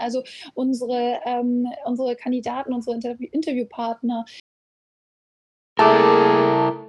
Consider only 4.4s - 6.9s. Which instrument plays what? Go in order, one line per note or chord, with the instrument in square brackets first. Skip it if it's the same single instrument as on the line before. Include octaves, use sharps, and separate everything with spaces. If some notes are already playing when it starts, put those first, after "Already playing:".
[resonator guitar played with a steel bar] A3 [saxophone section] A#3 G#4 [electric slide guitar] E4 A#4 [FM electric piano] A5 D6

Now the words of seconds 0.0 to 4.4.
Also unsere, ähm, unsere Kandidaten, unsere Interview Interviewpartner